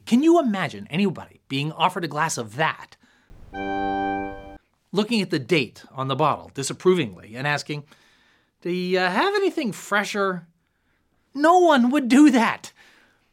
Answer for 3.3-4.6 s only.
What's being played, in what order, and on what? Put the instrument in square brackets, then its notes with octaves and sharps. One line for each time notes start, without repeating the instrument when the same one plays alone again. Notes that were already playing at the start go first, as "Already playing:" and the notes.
[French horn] G2 [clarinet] G5